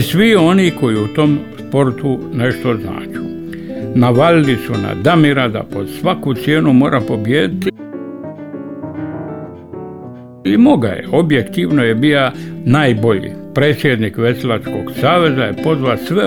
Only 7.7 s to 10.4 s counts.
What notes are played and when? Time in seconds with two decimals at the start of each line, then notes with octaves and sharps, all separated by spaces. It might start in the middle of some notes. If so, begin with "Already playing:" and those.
Already playing: A2
7.79 D4
7.93 F3 A3 C#4
8.08 D4
8.23 G#2 D#3 D#4
8.38 D4
8.53 F3 G#3 C#4
8.67 D4
8.83 F#2 D#3 D#4
8.94 D4
8.98 D#3 D#4
9.12 D3 E3 F#3 A3 E4
9.28 A3 A4
9.43 F2
9.72 D3 F#3 A3
10.02 B2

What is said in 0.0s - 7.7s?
svi oni koji u tom sportu nešto značu. Navalili su na Damira da pod svaku cijenu mora pobijediti